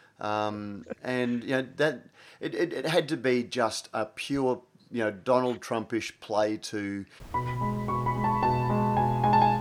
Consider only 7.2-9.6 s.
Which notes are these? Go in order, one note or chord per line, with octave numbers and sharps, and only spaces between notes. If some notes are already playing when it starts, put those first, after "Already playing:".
B2 B5
G#3
B2 C#6
B5
G#3
A5
B2 A5
G#3
B2 G#5
G#3 G#5
A5
G#5